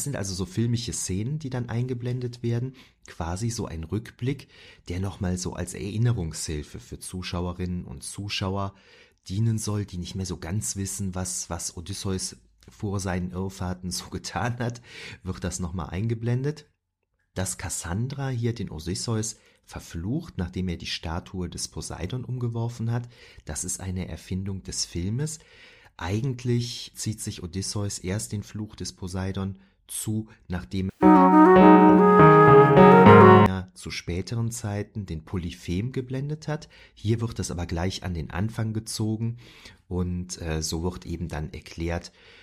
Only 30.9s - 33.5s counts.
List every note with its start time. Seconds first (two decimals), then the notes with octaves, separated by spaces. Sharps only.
31.02 F#3 D#4
31.16 C#4
31.31 D#4
31.46 F#4
31.56 F#3
31.61 G#3 D#4
31.80 D#4
31.89 F#3
31.99 G#4
32.19 D#3
32.47 C#3
32.77 F#3 G#4
32.92 A#4
33.06 G#2 A#4
33.21 F#4